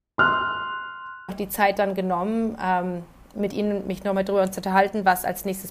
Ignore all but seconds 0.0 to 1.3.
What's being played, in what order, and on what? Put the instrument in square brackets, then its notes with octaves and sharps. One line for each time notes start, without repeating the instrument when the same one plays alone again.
[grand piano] C6 F6 F#6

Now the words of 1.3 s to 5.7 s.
auch die Zeit dann genommen, ähm, mit ihnen mich nochmal darüber zu unterhalten, was als nächstes